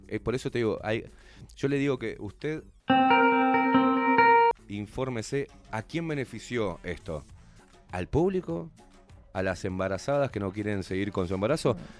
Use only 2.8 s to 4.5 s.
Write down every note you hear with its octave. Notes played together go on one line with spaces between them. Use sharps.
C4
A#4
C4
A#4
C4
A#4
A#4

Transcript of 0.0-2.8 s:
Eh, por eso te digo, hay, yo le digo que usted